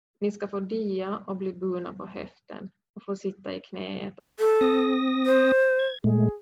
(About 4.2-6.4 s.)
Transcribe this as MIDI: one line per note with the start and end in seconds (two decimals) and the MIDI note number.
4.40 4.93 69
4.61 5.52 60
4.61 5.52 87
4.61 5.52 94
5.26 5.88 72
5.79 5.98 92
6.04 6.29 46
6.04 6.29 56
6.04 6.29 57
6.04 6.32 68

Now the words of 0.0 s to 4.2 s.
Ni ska få dia och bli burna på höften och få sitta i knäet